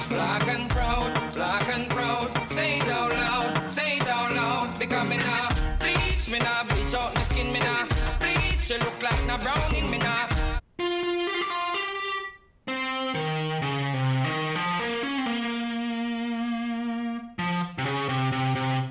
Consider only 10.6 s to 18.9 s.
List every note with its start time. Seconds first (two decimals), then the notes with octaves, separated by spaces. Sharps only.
10.80 F4
11.03 F4
11.27 G4
11.34 F4
11.41 G4
11.50 F4
11.74 G4
12.68 C4
13.15 D#3
13.62 C#3
13.94 C3
14.24 D#3
14.56 F3
14.80 A#3
15.03 C#4
15.18 C4
15.26 A#3
17.39 F3
17.78 C3
17.86 C#3
18.09 C3
18.32 C3
18.55 C3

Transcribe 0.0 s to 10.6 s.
Black and proud, black and proud. Say it down loud, say it down loud. Me bleach, me nah bleach out my skin, me nah bleach. You look like na brownie